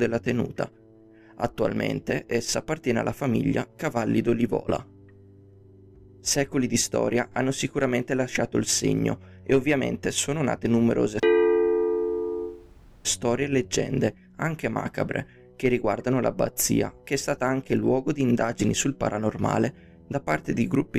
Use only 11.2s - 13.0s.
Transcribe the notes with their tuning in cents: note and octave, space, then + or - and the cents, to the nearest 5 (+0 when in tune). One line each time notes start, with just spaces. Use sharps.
C#4 +45 F4 +0 A4 +0